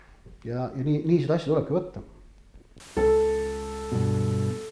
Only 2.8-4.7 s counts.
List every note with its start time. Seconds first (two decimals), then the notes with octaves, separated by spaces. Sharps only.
2.97 C#2 A4
3.92 G2 B2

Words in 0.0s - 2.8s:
ja, ja nii, nii seda asja tulebki võtta